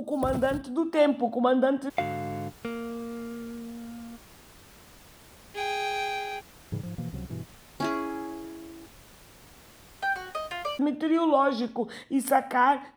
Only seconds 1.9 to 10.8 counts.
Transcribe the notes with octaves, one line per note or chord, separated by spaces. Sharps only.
G#2 D3 F#4 F5
A#3
G#4 G5
G#2 C#3 E3 G3
G#2 F3
B2 E3 F3 A#3
C#2 C3 F3 F#3
G2 B2 E3
C#4 E4 G#4
G5
F#4
D#5
F4
D5